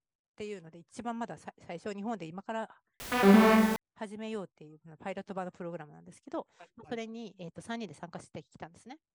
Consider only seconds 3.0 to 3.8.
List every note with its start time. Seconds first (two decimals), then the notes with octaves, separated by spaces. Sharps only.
3.12 B3
3.23 G3
3.34 A3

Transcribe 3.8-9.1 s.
始めようっていうのパイロット版のプログラムなんですけど、それに、えっと3人で参加してきたんですね。